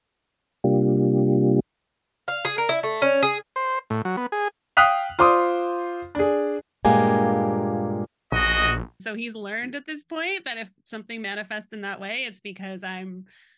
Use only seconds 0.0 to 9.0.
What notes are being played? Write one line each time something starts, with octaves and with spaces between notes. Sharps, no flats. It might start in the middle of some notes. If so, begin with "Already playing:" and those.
C3 G3 A#3 D4 F4 G4
F5
G#4
A#4
E4
A3
C#4
G#4
C5
A2
F#3
B3
G#4
F5 G5 D#6 F#6 B6 F7
F4 C5 C6 D6 D#6
D4 G#4
G2 A#2 G#3 A#3 G4 G#5
A#1 F#4 G#4 D#5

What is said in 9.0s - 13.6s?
So he's learned at this point that if something manifests in that way it's because i'm